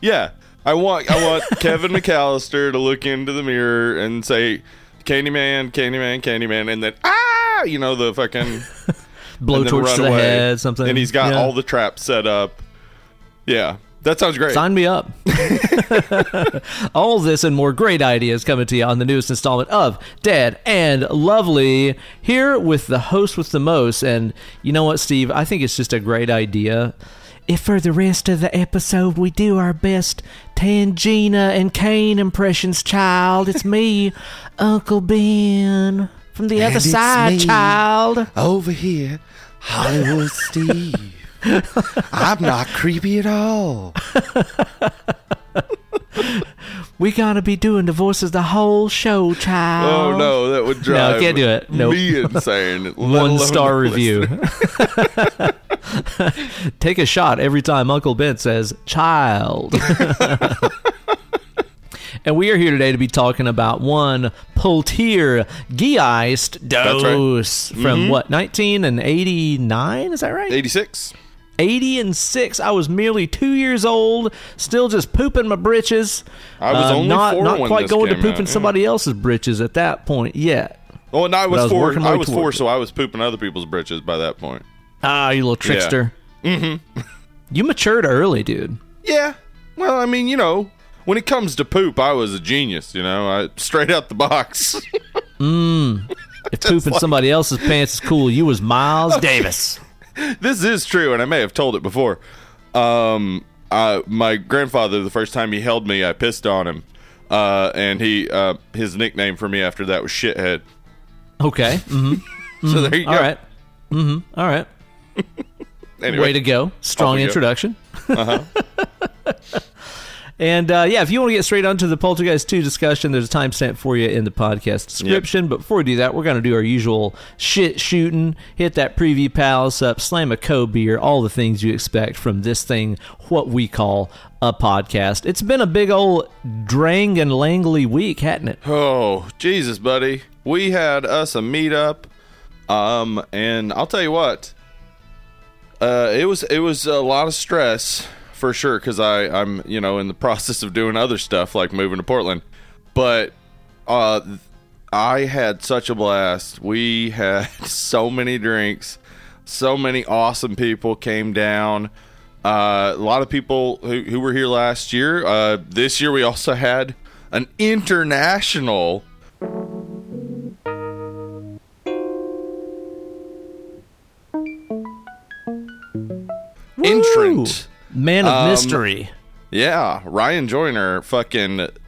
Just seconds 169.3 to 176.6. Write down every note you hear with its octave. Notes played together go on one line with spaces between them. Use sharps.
E3 F#3 A3
C#3 A#3 B3
G#2 D#4 A#4 D#6
D#4 F4 F#4 C5
D#4
D7
A3
B5
F#5
G#6
A#3
F#6
F6
A2
F#3
E5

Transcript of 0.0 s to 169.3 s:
Yeah, I want I want Kevin McAllister to look into the mirror and say, "Candyman, Candyman, Candyman," and then ah, you know the fucking Blowtorch to the away. head, something. And he's got Yeah. all the traps set up. Yeah, that sounds great. Sign me up. All this and more great ideas coming to you on the newest installment of Dead and Lovely. Here with the host with the most. And you know what, Steve? I think it's just a great idea. If for the rest of the episode we do our best Tangina and Kane impressions, child, it's me, Uncle Ben. From the other And it's side, me. child. Over here, Hollywood Steve. I'm not creepy at all. We gotta be doing the voices the whole show, child. oh no, that would drive. No, drive can't do it. Nope. me insane. one star review. Take a shot every time Uncle Ben says "child." and we are here today to be talking about one Poltier Geist That's right. dose from what 19 and 89. Is that right? 86. 80 and six. I was merely two years old, still just pooping my britches. I was Uh, only not four not quite going to pooping out, yeah. somebody else's britches at that point yet. Oh, and I was, I was four. I was four, so I was pooping other people's britches by that point. Ah, you little trickster. Mm-hmm. you matured early, dude. Yeah. Well, I mean, you know, when it comes to poop, I was a genius. You know, I straight out the box. If pooping somebody else's pants is cool, you was Miles Davis. this is true, and I may have told it before. Um, uh, my grandfather, the first time he held me, I pissed on him, uh, and he uh, his nickname for me after that was shithead. Okay. Mm-hmm. So there you go. All right. Mm-hmm. All right. Anyway, Way to go. Strong go. introduction. Uh-huh. and uh, yeah, if you want to get straight onto the Poltergeist 2 discussion, there's a timestamp for you in the podcast description. But before we do that, we're going to do our usual shit shooting, hit that preview palace up, slam a co beer, all the things you expect from this thing, what we call a podcast. It's been a big old drang and langly week, hasn't it? Oh, Jesus, buddy. We had us a meetup. Um, and I'll tell you what. Uh, it was it was a lot of stress for sure because I I'm you know in the process of doing other stuff like moving to Portland, but uh, I had such a blast. We had so many drinks, so many awesome people came down. Uh, a lot of people who, who were here last year. Uh, this year we also had an international